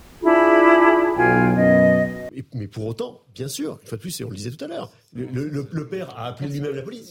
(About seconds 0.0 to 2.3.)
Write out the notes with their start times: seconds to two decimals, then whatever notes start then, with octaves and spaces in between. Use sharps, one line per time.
0.23 D4 E4 F4 G#4 B5
1.16 B1 F4 G5 G#5
1.57 F#2 B2 D#5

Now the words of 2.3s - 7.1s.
mais pour autant, bien sûr, une fois de plus, et on le disait tout à l'heure, le, le, le, père a appelé lui-même la police.